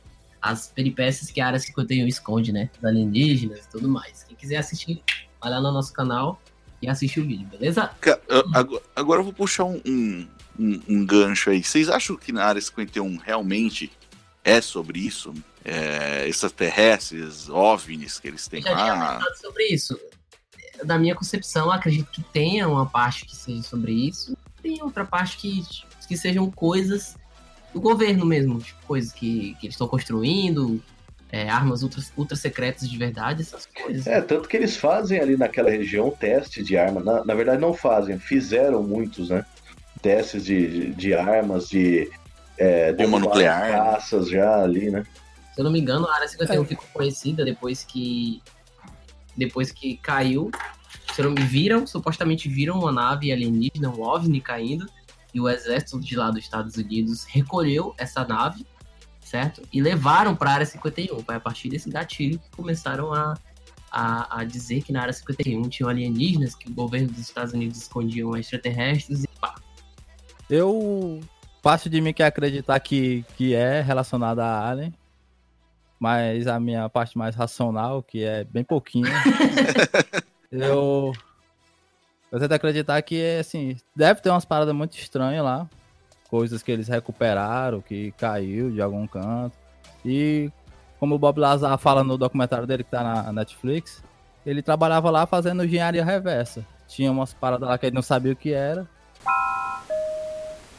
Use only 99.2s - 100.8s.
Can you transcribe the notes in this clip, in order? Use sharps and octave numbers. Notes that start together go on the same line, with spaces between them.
G5 B5 C6 E6 F6 D#7
D#5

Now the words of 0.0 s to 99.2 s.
as peripécias que a Área 51 esconde, né? Dos alienígenas e tudo mais. Quem quiser assistir, vai lá no nosso canal e assiste o vídeo, beleza? Eu- Agora, eu vou puxar um, um, um- gancho aí. Vocês acham que na área 51 realmente é sobre isso? É, extraterrestres, OVNIs que eles têm Eu já lá? comentado sobre isso. Da minha concepção, acredito que tenha uma parte que seja sobre isso. Tem outra parte que, que sejam coisas do governo mesmo. Tipo, coisas que, que eles estão construindo, é, armas ultra, ultra secretas de verdade, essas coisas. É, tanto que eles fazem ali naquela região teste de arma. Na, na verdade, não fazem, fizeram muitos, né? Testes de, de, armas, de. É, Bomba derrubar nuclear? Caças já ali, né? Se eu não me engano, a área 51 É. ficou conhecida depois que. Depois que caiu. Se não me viram, supostamente viram uma nave alienígena, um OVNI caindo. E o exército de lá dos Estados Unidos recolheu essa nave, certo? E levaram para a área 51. Foi a partir desse gatilho que começaram a, a, a dizer que na área 51 tinham alienígenas, que o governo dos Estados Unidos escondiam extraterrestres e pá. Eu passo de mim que acreditar que, que é relacionada a Alien, mas a minha parte mais racional, que é bem pouquinho, eu, Eu tento acreditar que, assim, deve ter umas paradas muito estranhas lá. Coisas que eles recuperaram, que caiu de algum canto. E, como o Bob Lazar fala no documentário dele que tá na Netflix, ele trabalhava lá fazendo engenharia reversa. Tinha umas paradas lá que ele não sabia o que era.